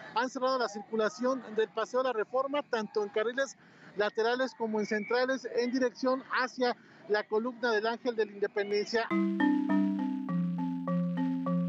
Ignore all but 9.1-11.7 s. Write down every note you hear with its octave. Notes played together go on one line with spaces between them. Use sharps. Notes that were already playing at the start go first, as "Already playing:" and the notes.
G3 E4
C4 D4
G3 D4
C4
F3
C4
F3
C4
F3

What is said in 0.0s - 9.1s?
han cerrado la circulación del Paseo de la Reforma, tanto en carriles laterales como en centrales, en dirección hacia la columna del Ángel de la Independencia.